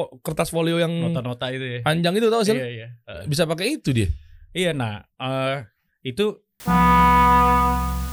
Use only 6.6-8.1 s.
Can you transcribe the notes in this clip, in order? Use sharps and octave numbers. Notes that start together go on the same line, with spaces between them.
C2 F3 B3